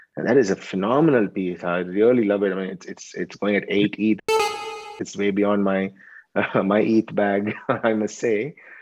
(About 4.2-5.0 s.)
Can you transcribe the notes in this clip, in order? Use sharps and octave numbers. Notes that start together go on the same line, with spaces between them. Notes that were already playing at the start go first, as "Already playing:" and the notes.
A4
G#4